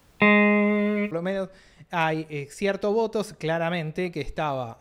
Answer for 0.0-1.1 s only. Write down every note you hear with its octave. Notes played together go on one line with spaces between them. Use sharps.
G#3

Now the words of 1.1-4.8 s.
lo menos hay eh, ciertos votos claramente que estaba